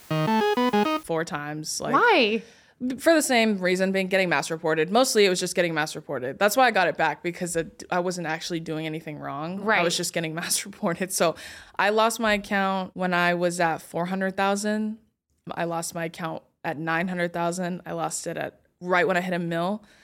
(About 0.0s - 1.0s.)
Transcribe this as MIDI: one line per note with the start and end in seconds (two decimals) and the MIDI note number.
0.11 0.26 51
0.27 0.40 57
0.41 0.53 68
0.57 0.69 59
0.73 0.83 56
0.85 0.96 63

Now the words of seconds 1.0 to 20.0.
four times. Like Why? For the same reason, being getting mass reported. Mostly, it was just getting mass reported. That's why I got it back because it, I wasn't actually doing anything wrong. Right, I was just getting mass reported. So I lost my account when I was at four hundred thousand. I lost my account at nine hundred thousand. I lost it at right when I hit a mill,